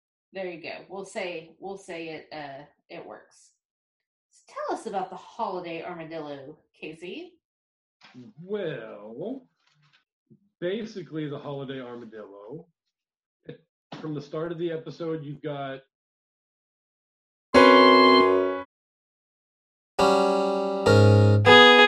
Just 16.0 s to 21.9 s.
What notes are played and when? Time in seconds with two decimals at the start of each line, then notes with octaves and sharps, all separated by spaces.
17.55 F#2 C4 C#4 B4 C6
19.99 F#3 G3 C#4
20.86 G#2 C#4 A#4
21.46 B3 G#4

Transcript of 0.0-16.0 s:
There you go. We'll say we'll say it uh it works. So tell us about the holiday armadillo, Kasey. Well, basically the holiday armadillo. From the start of the episode, you've got